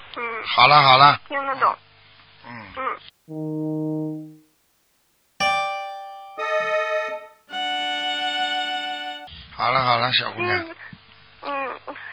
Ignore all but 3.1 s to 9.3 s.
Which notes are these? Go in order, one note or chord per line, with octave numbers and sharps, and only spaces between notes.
D#3
D5 G5
A4 D#5 D#6
D4 F#5